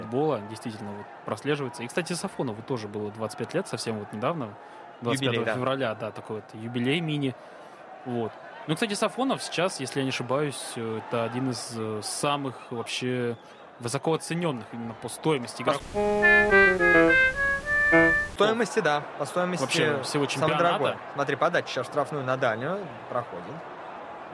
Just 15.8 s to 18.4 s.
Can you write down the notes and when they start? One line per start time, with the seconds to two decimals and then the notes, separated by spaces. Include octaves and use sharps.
15.95 G#3
16.23 F4
16.51 G3 G4
16.66 F#3
16.79 F3 G#4
16.94 E3
17.08 C5
17.37 C#5
17.65 D5
17.92 E3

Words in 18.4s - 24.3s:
стоимости, да, по стоимости Вообще всего самый чемпионата. дорогой. Смотри, подача сейчас штрафную на дальнюю проходит.